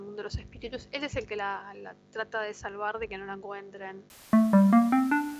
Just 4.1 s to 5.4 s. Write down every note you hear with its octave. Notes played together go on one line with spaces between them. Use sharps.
A3
G3
A#3
C4
D4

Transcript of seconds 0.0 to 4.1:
mundo de los espíritus, él es el que la, la trata de salvar de que no la encuentren.